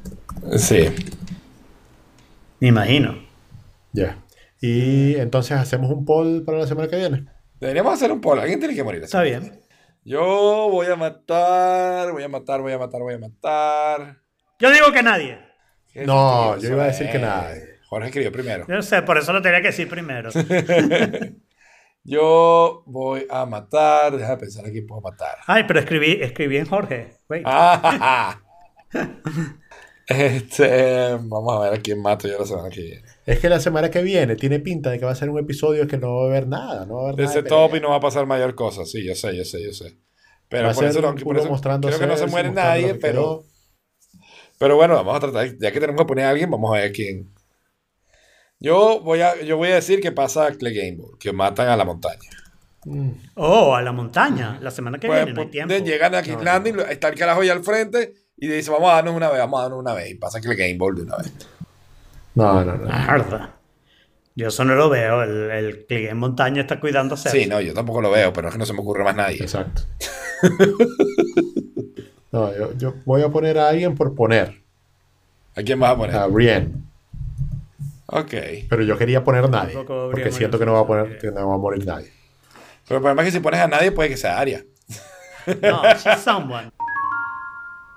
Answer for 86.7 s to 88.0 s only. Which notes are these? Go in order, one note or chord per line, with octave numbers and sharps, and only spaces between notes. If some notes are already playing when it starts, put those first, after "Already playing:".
A#5
G#6
C#6
C6
F6